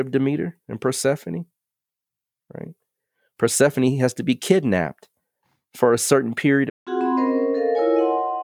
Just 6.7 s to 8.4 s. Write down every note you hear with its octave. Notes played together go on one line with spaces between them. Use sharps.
C4 F4 F#4 G#4 F#5
C4 B5 C6
C#4 A#4 C5 D#5
A4 A#4 D#5 F5
E4 F4 A#4 C#5 G#5
D#5 F#5 C6